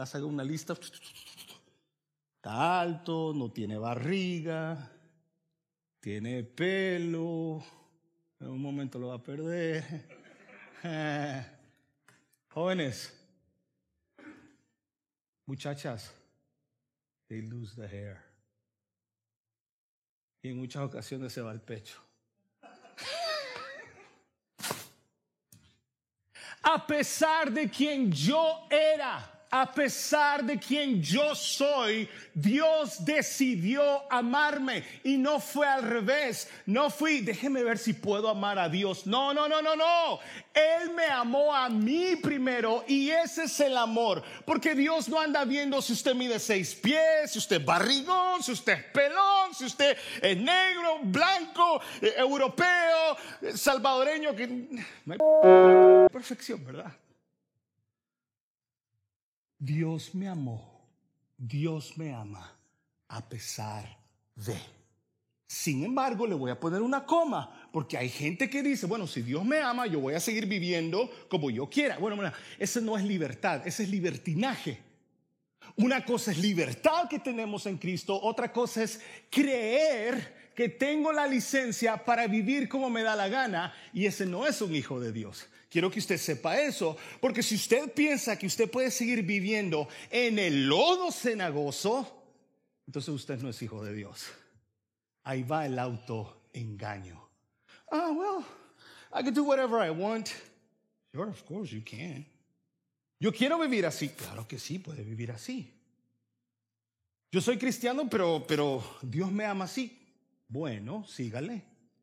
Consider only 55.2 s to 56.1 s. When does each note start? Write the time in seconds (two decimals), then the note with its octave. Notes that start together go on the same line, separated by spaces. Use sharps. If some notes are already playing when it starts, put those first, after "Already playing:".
Already playing: D#4
55.43 F#3 F#4
55.53 G#4
55.63 F5
55.73 D#5
55.82 F5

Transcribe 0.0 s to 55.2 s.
Saca una lista. Está alto, no tiene barriga, tiene pelo, en un momento lo va a perder. Jóvenes, muchachas, they lose the hair. Y en muchas ocasiones se va el pecho. A pesar de quien yo era a pesar de quien yo soy, Dios decidió amarme y no fue al revés. No fui, déjeme ver si puedo amar a Dios. No, no, no, no, no. Él me amó a mí primero y ese es el amor. Porque Dios no anda viendo si usted mide seis pies, si usted es barrigón, si usted es pelón, si usted es negro, blanco, eh, europeo, eh, salvadoreño, que no hay